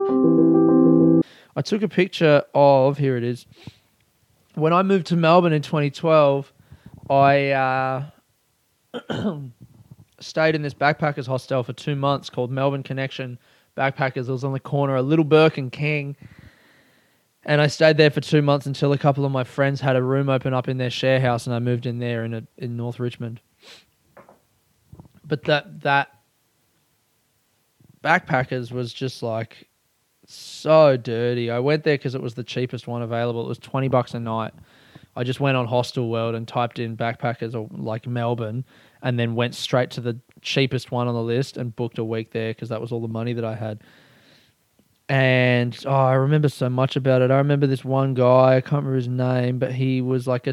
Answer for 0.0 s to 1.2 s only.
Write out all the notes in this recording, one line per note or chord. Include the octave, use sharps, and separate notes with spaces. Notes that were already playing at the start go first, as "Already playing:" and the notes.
Already playing: G4
C4
E3
E3
G4
C4
E3
E3